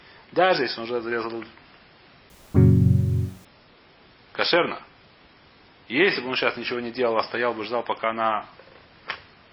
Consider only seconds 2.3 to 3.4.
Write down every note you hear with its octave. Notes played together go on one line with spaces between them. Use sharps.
F#2 A#2 C#3 F#3